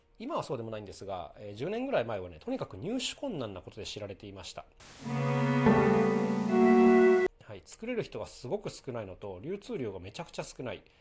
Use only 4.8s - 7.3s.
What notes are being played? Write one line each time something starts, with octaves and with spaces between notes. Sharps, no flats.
C#3 A#3 B3
G3 A3
A#3 F#4 E5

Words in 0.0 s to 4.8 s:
今はそうでもないんですが、え、10年ぐらい前はねとにかく入手困難なことで知られていました。